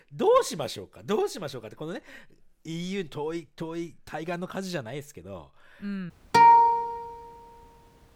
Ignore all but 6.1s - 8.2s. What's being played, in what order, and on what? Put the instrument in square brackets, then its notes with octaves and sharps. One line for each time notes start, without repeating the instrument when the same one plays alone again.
[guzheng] A#4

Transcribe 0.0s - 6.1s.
どうしましょうか？どうしましょうかってこのね EU 遠い遠い対岸の火事じゃないですけど、うん。